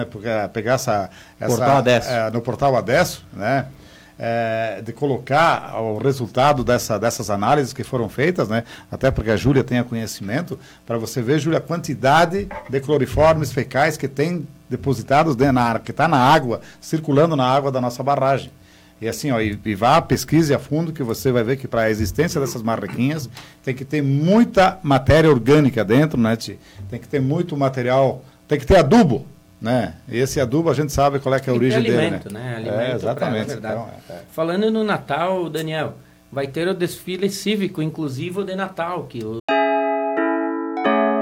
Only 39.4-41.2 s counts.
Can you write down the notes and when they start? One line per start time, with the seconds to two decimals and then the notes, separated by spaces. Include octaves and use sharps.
39.49 C#4 G#4 E5 G#5
40.17 C#4 E4 A4
40.77 F#5
40.85 A3 C#4 G#4 C#5 E5